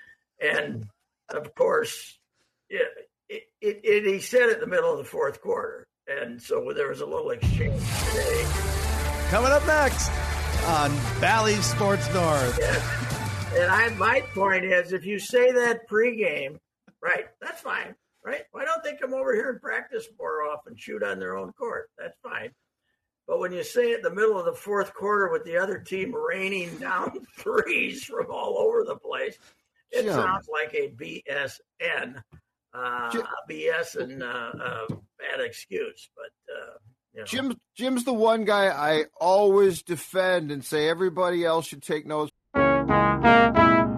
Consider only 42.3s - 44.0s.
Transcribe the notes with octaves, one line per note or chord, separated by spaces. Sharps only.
C#2 C#3 E3 A#3 C#4
C#2 C#3 E3 G#3 A#3
C2 A#2 G#3 A#3
C2 A#2 G#3 E4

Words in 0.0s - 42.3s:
and of course, it, it, it, it, he said it in the middle of the fourth quarter. And so there was a little exchange today. Coming up next on Bally Sports North. Yeah. And I, my point is, if you say that pregame, right, that's fine, right? Why don't they come over here and practice more often, shoot on their own court? That's fine. But when you say it in the middle of the fourth quarter with the other team raining down threes from all over the place, it Jim. sounds like a BSN, uh, Jim. BS and uh, uh, bad excuse, but. Uh, you know. Jim Jim's the one guy I always defend and say everybody else should take notes